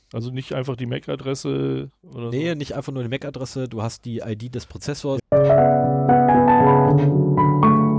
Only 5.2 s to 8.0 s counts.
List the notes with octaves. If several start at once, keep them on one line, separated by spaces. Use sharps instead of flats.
C#3 D5
E5
B3 F#5
C#3
B3 F#5
G#5
B3
A5
C#3
B5
D3
F#3
D3 B5
A3 C#6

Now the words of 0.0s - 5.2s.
Also nicht einfach die MAC-Adresse oder Nee, so. nicht einfach nur die MAC-Adresse, du hast die ID des Prozessors.